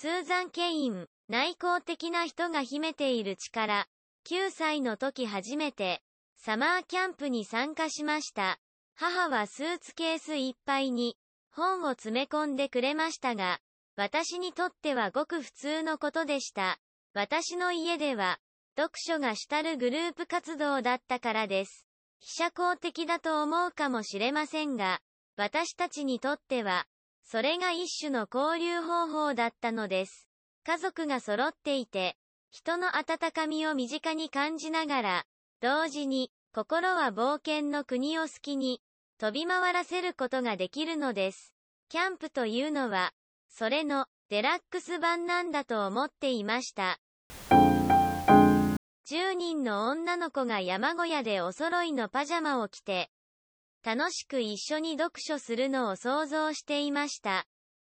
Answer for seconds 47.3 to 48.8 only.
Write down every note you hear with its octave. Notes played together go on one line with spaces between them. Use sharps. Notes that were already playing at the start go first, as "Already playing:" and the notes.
F2 D3 G#3 G5
G5
F2 D3 G#3 G5